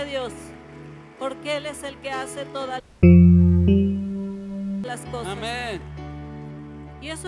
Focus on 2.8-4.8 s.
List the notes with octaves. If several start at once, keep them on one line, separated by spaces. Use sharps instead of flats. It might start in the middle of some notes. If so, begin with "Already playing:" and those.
F2 F3
G3